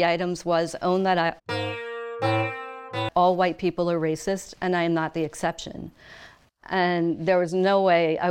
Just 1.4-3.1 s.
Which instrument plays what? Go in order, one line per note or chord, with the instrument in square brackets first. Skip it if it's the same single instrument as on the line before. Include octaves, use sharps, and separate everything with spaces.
[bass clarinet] G#2 [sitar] A#3
[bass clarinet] A2 [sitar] C4
[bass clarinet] A2 [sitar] B3